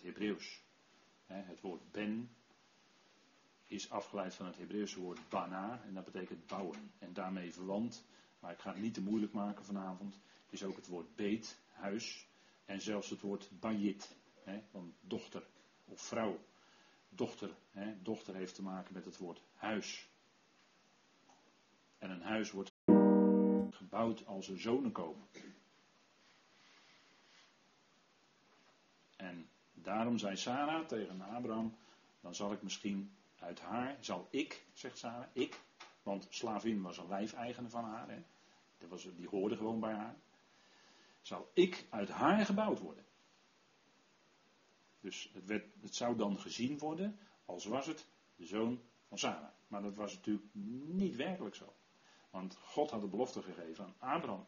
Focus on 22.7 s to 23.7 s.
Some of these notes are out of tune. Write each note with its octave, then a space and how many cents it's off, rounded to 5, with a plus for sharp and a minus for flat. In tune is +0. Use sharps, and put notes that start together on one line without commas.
G3 +10 A#3 +35 D#4 +0